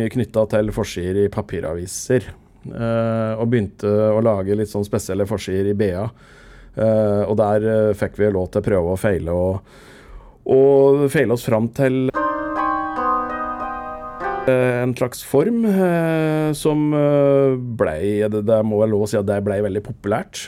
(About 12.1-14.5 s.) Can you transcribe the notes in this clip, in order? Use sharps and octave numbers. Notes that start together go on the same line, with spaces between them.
D4 D#4 C5 D5
G5 G#5 B5 C#6
B3 C5
D#5
D#5 G5
F3 F#4 G4